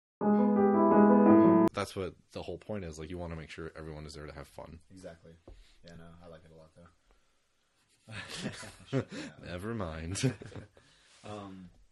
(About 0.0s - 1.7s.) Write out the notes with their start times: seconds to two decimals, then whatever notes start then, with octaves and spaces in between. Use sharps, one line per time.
0.21 G#3
0.38 B3
0.56 G4
0.74 E4
0.91 G#3
1.09 B3
1.26 A2
1.43 F#3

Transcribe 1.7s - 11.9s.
that's what the whole point is. Like you want to make sure everyone is there to have fun. Exactly. Yeah, no, I like it a lot though. Never mind. Um,